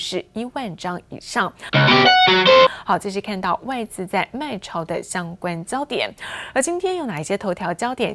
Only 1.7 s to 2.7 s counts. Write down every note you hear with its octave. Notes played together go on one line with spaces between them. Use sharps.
C#2
B2 G4
F#5
F#3
A4 C5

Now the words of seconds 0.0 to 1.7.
是一万张以上。